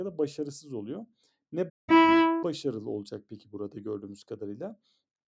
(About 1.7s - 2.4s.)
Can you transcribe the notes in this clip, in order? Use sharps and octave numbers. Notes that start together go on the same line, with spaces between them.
E4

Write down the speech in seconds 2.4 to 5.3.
başarılı olacak peki burada gördüğümüz kadarıyla?